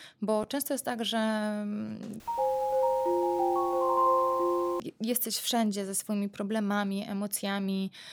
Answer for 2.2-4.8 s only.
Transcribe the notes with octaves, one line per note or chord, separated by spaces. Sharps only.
A#5
C5 G#5
G#5
C5
A#5
F4 A#5
G#5
F4 G5
C#6
C5 C#6
C6
A#5
C6
C5
F4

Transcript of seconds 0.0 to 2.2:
bo często jest tak, że mm,